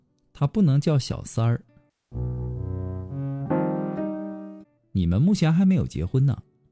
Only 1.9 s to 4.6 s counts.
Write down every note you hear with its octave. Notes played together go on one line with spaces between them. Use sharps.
B1
F#2
C#3
D#3 F3 G3 C4
D#4